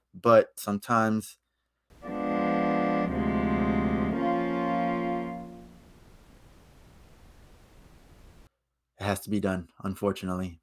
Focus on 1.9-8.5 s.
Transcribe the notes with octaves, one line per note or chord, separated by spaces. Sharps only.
F3 G#3 B3 D4
D2 C3 F3 G#3
F3 A#3 C#4 F4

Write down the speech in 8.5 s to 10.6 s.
it has to be done, unfortunately.